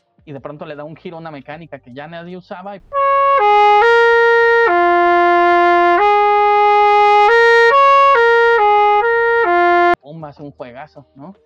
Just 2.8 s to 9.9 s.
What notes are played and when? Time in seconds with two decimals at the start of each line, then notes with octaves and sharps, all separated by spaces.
2.95 C#5
3.39 G#4
3.82 A#4
4.68 F4
5.98 G#4
7.28 A#4
7.71 C#5
8.15 A#4
8.58 G#4
9.02 A#4
9.45 F4